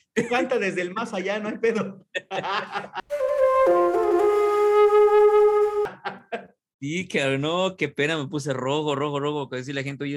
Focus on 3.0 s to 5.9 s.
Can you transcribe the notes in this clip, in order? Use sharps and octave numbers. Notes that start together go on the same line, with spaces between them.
D5
C5
D5
C5
F4
A4
G#4
F4
G#4
G#4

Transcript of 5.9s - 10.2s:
Sí, que no, qué pena, me puse rojo, rojo, rojo, que decir la gente, oye,